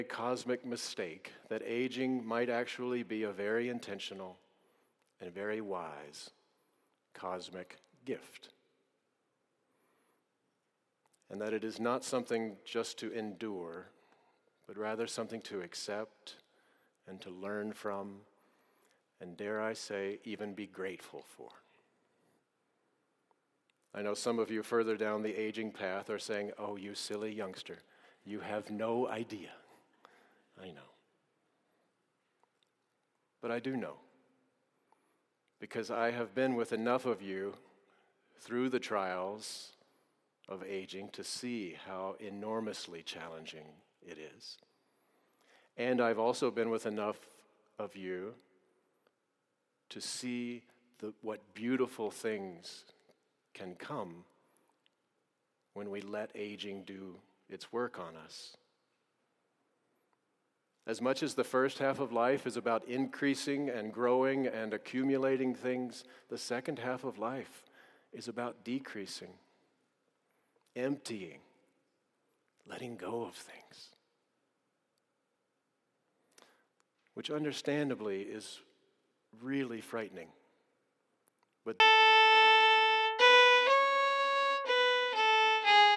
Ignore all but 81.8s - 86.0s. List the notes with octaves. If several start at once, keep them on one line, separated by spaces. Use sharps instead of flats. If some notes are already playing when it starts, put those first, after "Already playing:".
Already playing: A4
B4
C#5
B4
A4
G#4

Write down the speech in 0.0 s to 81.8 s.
cosmic mistake, that aging might actually be a very intentional and very wise cosmic gift. And that it is not something just to endure, but rather something to accept and to learn from, and dare I say, even be grateful for. I know some of you further down the aging path are saying, Oh, you silly youngster, you have no idea. I know. But I do know. Because I have been with enough of you through the trials of aging to see how enormously challenging it is. And I've also been with enough of you to see the, what beautiful things can come when we let aging do its work on us. As much as the first half of life is about increasing and growing and accumulating things, the second half of life is about decreasing, emptying, letting go of things. Which understandably is really frightening. But